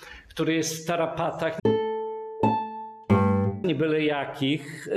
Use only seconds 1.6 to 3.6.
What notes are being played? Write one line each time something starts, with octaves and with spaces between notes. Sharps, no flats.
A4
A5
G2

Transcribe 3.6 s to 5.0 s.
nie byle jakich.